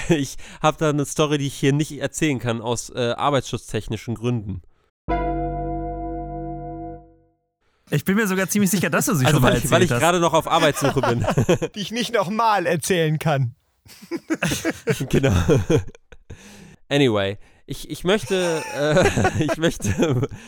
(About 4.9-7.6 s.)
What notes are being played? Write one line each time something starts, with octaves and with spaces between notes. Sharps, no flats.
G1 E4 B4 F5